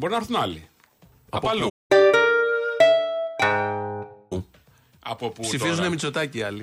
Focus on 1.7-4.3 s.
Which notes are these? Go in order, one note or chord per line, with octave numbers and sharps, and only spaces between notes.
G4 D5
A#4
E5
G#2 G5